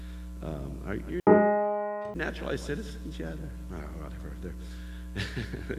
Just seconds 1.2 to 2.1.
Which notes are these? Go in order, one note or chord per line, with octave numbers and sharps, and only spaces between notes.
G#3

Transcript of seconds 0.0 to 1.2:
Um, are you